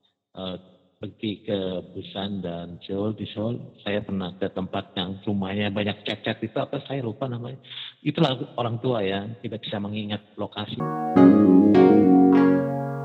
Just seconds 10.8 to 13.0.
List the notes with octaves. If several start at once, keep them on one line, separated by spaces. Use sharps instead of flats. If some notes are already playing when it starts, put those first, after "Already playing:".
Already playing: D#3 A#3 F#4 C#5
F#2 A#2 G#3 C#4 G#4 D#5
G#2
F#2
G#2
F#2 C#3 A#3 F#4
G#2
F#2
C#3 A#3 C#4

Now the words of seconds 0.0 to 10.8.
uh, pergi ke Busan dan Seoul di Seoul saya pernah ke tempat yang rumahnya banyak cat-cat itu apa saya lupa namanya itulah orang tua ya tidak bisa mengingat lokasi